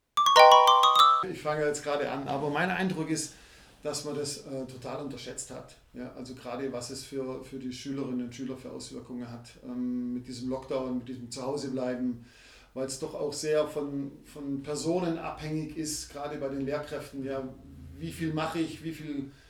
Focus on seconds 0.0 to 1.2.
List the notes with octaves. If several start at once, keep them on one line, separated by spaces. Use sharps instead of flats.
D6
C#6
B4 D#5 G5 A#5 C6
B5 C#6
C6 D6
C#6 D#6
D#6
D6 E6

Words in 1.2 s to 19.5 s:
Ich, ich fange jetzt gerade an, aber mein Eindruck ist, dass man das äh, total unterschätzt hat. Ja, also gerade was es für, für die Schülerinnen und Schüler für Auswirkungen hat ähm, mit diesem Lockdown, mit diesem Zuhausebleiben, weil es doch auch sehr von, von Personen abhängig ist, gerade bei den Lehrkräften. Ja, wie viel mache ich, wie viel